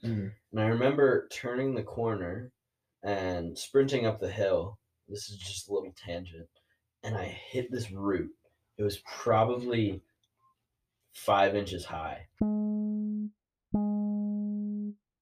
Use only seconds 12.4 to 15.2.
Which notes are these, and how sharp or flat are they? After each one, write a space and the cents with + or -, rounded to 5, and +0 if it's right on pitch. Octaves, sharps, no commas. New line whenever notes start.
G#3 +30
G#3 +0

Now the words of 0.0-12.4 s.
Mhm. And I remember turning the corner and sprinting up the hill. This is just a little tangent. And I hit this root. It was probably five inches high.